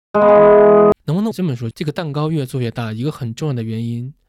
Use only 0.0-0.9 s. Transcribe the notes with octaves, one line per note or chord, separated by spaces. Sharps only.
G#3
B3
G#4
E3